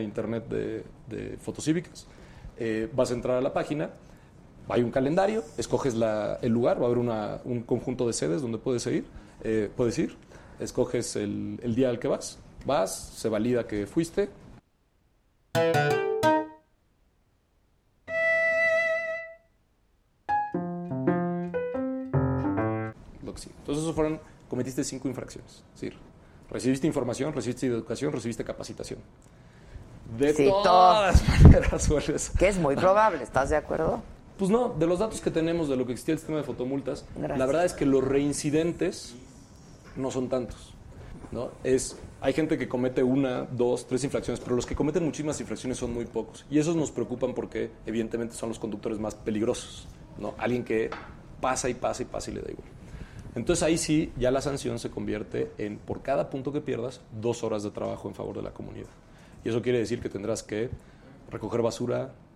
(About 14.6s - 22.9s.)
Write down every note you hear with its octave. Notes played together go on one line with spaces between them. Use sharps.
E3
D3
G4
D#4
E5
G#5
F3
C3
F3
B4
C4
F1
G2
A2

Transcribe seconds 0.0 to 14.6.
internet de, de Fotocívicas. Eh, vas a entrar a la página, hay un calendario, escoges la- el lugar, va a haber una- un conjunto de sedes donde puedes ir, eh, puedes ir, escoges el, el día al que vas, vas, se valida que fuiste,